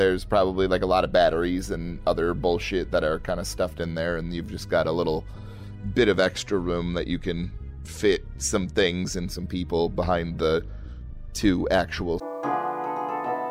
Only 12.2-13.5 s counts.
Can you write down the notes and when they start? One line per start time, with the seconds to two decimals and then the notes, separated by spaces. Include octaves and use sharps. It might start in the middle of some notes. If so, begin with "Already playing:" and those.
Already playing: E3 D4
12.43 D3 F3 B3 E4 G#4
12.84 A4
12.96 G#4
13.09 A4
13.24 B2 B3 E4 A4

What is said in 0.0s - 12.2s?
there's probably like a lot of batteries and other bullshit that are kind of stuffed in there and you've just got a little bit of extra room that you can fit some things and some people behind the two actual